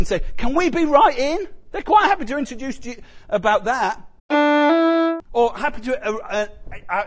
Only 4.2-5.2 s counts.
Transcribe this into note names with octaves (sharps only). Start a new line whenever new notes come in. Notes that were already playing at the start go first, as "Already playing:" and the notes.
D4
E4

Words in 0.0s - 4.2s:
say, can we be right in? They're quite happy to introduce about that.